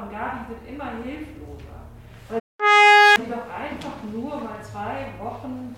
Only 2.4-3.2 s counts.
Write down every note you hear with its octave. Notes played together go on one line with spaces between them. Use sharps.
G#4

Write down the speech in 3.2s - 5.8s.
sie doch einfach nur mal zwei Wochen